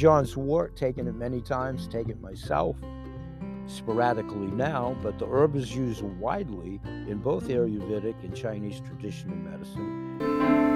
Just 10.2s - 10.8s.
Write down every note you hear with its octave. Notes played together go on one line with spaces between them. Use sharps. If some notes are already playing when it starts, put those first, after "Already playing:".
Already playing: D3 A3 C4 A4
D3 A3 C4